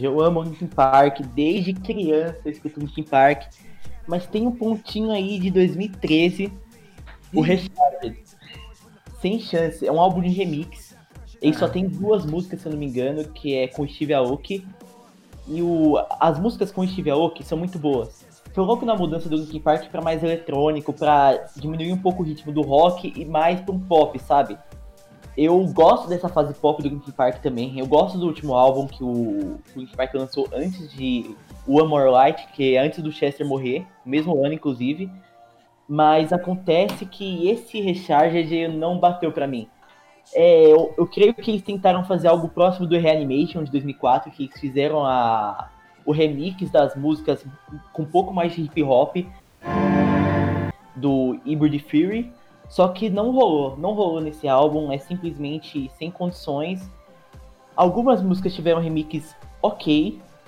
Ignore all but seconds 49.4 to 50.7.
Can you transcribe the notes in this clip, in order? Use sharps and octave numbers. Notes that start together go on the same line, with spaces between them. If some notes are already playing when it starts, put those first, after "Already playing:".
E2 G2 D3 D4 F4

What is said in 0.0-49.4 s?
Eu amo Linkin Park, desde criança eu escuto Linkin Park. Mas tem um pontinho aí de 2013, o Recharged. Sem chance, é um álbum de remix. Ele só tem duas músicas, se eu não me engano, que é com o Steve Aoki. E o, as músicas com o Steve Aoki são muito boas. Foi louco na mudança do Linkin Park pra mais eletrônico, pra diminuir um pouco o ritmo do rock e mais pra um pop, sabe? Eu gosto dessa fase pop do Linkin Park também. Eu gosto do último álbum que o, que Linkin Park lançou antes de One More Light, que é antes do Chester morrer, mesmo ano inclusive. Mas acontece que esse Recharged não bateu pra mim. É, eu, eu creio que eles tentaram fazer algo próximo do Reanimation de 2004, que eles fizeram a, o remix das músicas com um pouco mais de hip hop